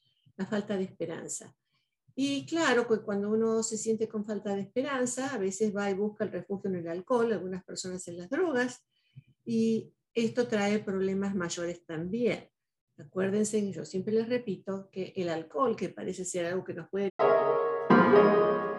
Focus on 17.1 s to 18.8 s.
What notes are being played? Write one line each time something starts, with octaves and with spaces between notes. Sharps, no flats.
G#4 A#4 C#5 D#5 E5
G#2 F3 B5 C6 D6 F6
G#3 G#4 C#5 D#5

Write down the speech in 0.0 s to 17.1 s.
La falta de esperanza. Y claro, que cuando uno se siente con falta de esperanza, a veces va y busca el refugio en el alcohol, algunas personas en las drogas, y esto trae problemas mayores también. Acuérdense, yo siempre les repito que el alcohol, que parece ser algo que nos puede